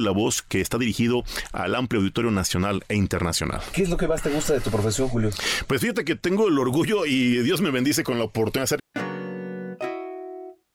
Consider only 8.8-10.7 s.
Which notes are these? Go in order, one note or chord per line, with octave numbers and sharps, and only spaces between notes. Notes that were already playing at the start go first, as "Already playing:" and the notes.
C#3 F#3 G#3 A#3 B3 D4
E4 F#4 D#5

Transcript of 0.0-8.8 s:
de la voz que está dirigido al amplio auditorio nacional e internacional. ¿Qué es lo que más te gusta de tu profesión, Julio? Pues fíjate que tengo el orgullo y Dios me bendice con la oportunidad de hacer